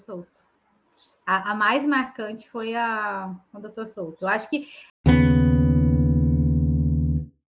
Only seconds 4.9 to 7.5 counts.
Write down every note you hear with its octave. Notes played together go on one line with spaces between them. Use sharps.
D#2 C#3 B3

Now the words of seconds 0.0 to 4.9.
Souto. A, a mais marcante foi a com o Dr. Souto. Eu acho que.